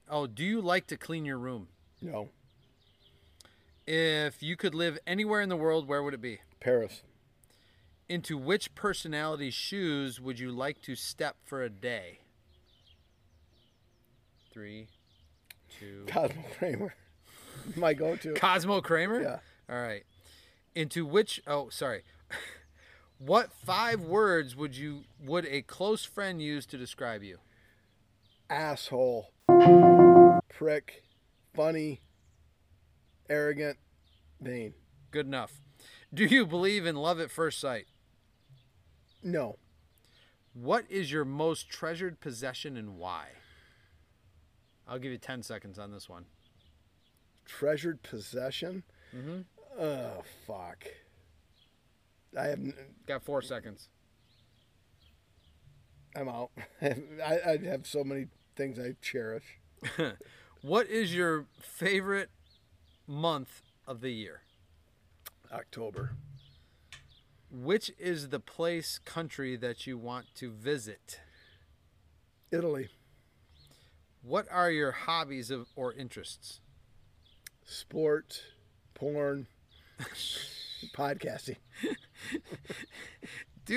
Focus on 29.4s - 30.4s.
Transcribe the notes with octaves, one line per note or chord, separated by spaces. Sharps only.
F4
F3
F4
F4
F4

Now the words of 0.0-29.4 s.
Oh, do you like to clean your room? No. If you could live anywhere in the world, where would it be? Paris. Into which personality's shoes would you like to step for a day? Three, two. Cosmo Kramer. My go-to. Cosmo Kramer? Yeah. All right. Into which oh sorry. what five words would you would a close friend use to describe you? Asshole.